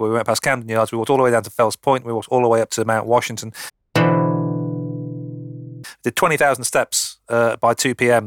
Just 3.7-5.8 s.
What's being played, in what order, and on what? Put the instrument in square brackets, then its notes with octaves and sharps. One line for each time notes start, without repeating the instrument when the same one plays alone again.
[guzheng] B2 D3 E3 C5 B5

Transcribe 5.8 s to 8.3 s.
Did twenty thousand steps uh, by two p.m.